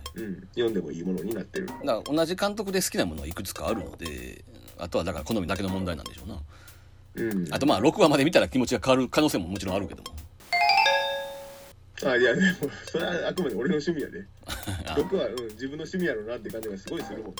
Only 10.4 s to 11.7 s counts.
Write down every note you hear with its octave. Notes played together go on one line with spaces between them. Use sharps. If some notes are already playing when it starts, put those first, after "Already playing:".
F5
G#5
G5
A5
C#5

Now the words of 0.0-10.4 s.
うん、読んでもいいものになってる。だから同じ監督で好きなものはいくつかあるので、あとはだから好みだけの問題なんでしょうな。うん。あとまあ、6話まで見たら気持ちが変わる可能性ももちろんあるけども。